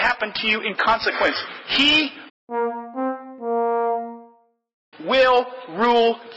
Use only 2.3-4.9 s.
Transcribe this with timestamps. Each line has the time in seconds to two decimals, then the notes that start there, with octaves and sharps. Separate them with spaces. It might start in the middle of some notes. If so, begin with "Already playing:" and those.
2.51 A#3
2.96 C4
3.41 A#3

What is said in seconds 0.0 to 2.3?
happen to you in consequence. He